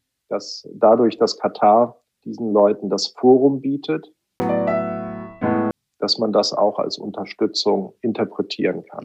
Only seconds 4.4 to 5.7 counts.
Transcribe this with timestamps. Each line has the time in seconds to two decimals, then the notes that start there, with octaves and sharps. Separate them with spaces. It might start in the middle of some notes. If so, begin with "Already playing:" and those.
Already playing: A2 F#3 B3
4.49 D5
4.67 E5
5.41 A2 G#3 B3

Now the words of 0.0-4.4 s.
dass dadurch, dass Katar diesen Leuten das Forum bietet,